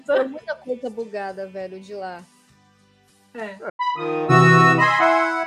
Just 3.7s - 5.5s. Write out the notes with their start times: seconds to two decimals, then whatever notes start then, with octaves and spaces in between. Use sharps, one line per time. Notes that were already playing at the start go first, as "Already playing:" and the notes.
3.79 B5
3.96 D#3 F3 D#6
4.29 C3 E3 F#4 D#6 E6
4.78 D#5 G#5 B5 C6 E6
5.00 E4 F#5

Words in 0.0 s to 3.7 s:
Tem muita coisa bugada, velho, de lá. É.